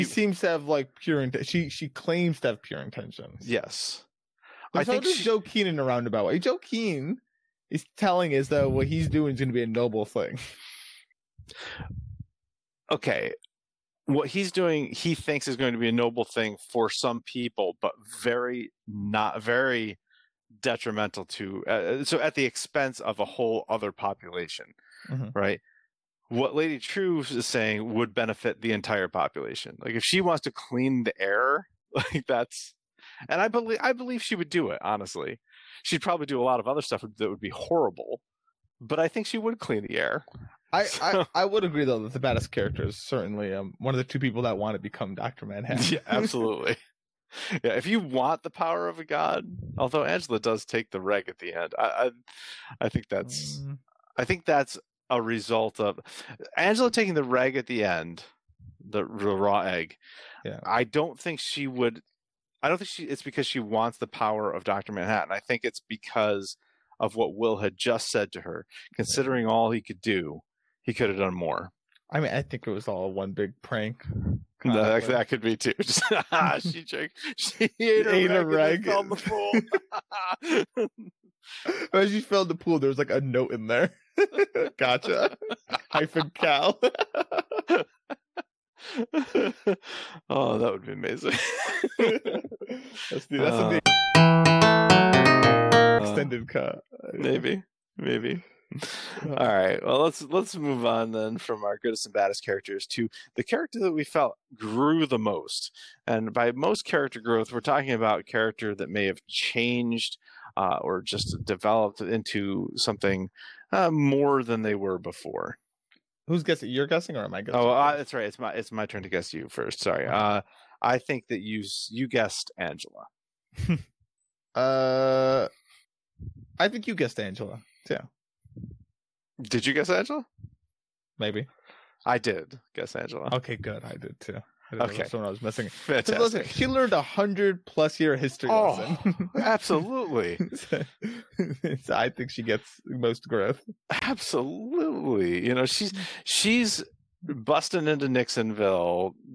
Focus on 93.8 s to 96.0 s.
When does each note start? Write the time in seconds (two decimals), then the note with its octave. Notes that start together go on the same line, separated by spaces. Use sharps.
93.86 G5
94.15 E3
94.45 E3
94.61 A3
94.90 F#3
95.13 C3
95.25 D#4
95.43 A#2
95.72 A#3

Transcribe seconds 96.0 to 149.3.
Uh, extended cut. maybe, maybe. All right. Well, let's let's move on then from our goodest and baddest characters to the character that we felt grew the most. And by most character growth, we're talking about character that may have changed uh, or just developed into something uh, more than they were before. Who's guessing? You're guessing, or am I guessing? Oh, uh, that's right. It's my it's my turn to guess you first. Sorry. Uh, I think that you you guessed Angela. uh, I think you guessed Angela. Yeah, Did you guess Angela? maybe. I did guess Angela. Okay, good. I did too. Okay. someone I was missing. Fantastic. Listen, she learned a hundred plus year history Oh, lesson. Absolutely. So I think she gets most growth. Absolutely. You know, she's she's busting into Nixonville,